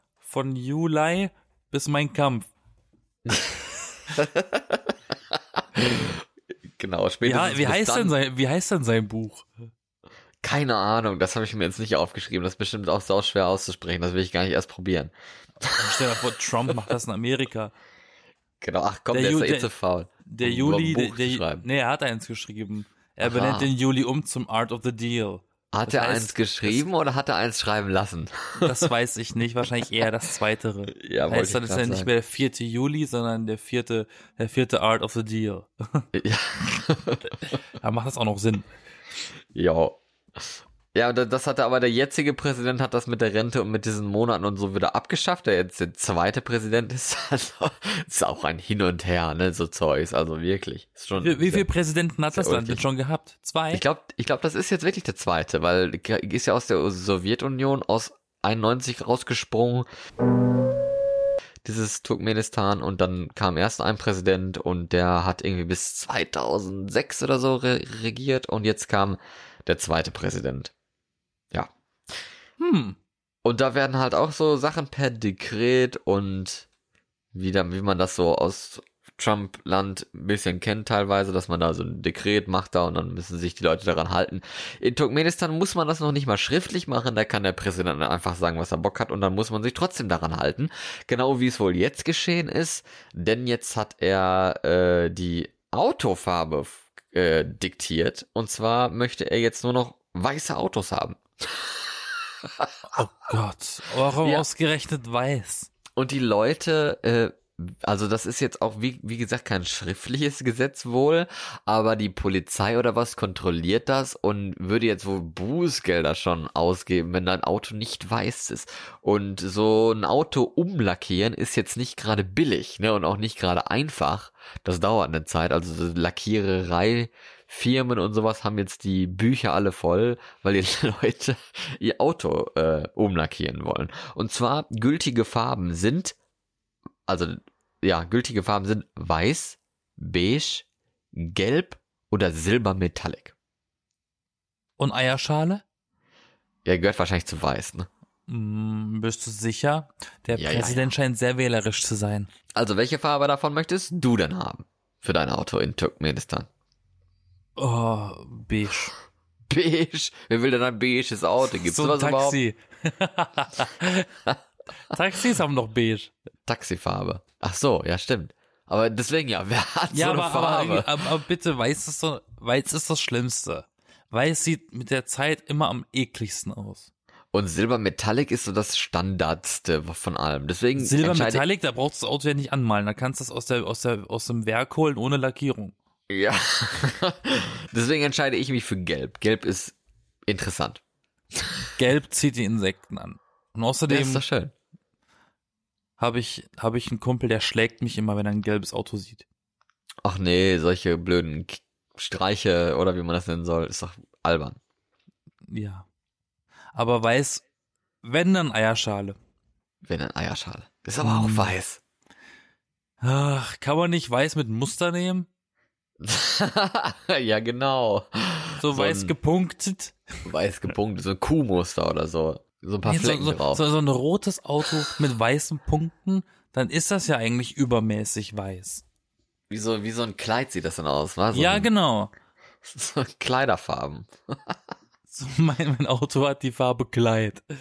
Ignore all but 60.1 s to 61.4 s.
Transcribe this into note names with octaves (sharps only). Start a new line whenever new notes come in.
B2 G3 B3 A#4
B4
C5
C#5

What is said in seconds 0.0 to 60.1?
von Juli bis Mein Kampf. Genau, spätestens Ja, wie heißt dann, denn sein, wie heißt denn sein Buch? Keine Ahnung, das habe ich mir jetzt nicht aufgeschrieben. Das ist bestimmt auch sau schwer auszusprechen. Das will ich gar nicht erst probieren. Stell dir mal vor, Trump macht das in Amerika. Genau, ach komm, Der der, Ju- ist ja eh der- zu faul. Der um Juli, der, der, nee, er hat eins geschrieben. Er Aha. benennt den Juli um zum Art of the Deal. Hat das er heißt, eins geschrieben oder hat er eins schreiben lassen? Das weiß ich nicht, wahrscheinlich eher das zweitere. Ja, wollte heißt dann ist ja nicht sagen. mehr der 4. Juli, sondern der vierte, der vierte Art of the Deal. ja. Da macht das auch noch Sinn. ja. Ja, da- das hatte aber der jetzige Präsident hat das mit der Rente und mit diesen Monaten und so wieder abgeschafft. Der jetzt der zweite Präsident ist, also ist auch ein Hin und Her, ne, so Zeugs, also wirklich. Ist schon Wie, wie viele Präsidenten hat das Land denn schon gehabt? Zwei? Ich glaube, ich glaub, das ist jetzt wirklich der zweite, weil ist ja aus der Sowjetunion aus 91 rausgesprungen,